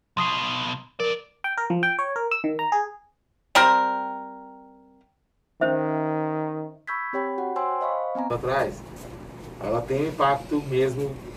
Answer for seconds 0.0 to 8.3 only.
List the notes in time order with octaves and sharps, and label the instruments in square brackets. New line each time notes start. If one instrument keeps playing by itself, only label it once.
[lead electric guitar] B1 B2 [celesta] C6 D#6 C7
[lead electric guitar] F2 D5 [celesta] A#4
[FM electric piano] G5
A#4
F3
G5
C#5
A#4
E6
D#3
A#5
G#4
[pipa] G3 C4 A#4
[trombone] D#3 [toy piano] C#4 C5 E5
[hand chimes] B5 C#6 E6 G6 G#6 B6
C4 G4 C#5 G5 B5
F#4 F#5
C5 C#5 G5 G#5 C6 E6
C5 D#5 F5 B5 C#6
B3 C4 G#5 A#5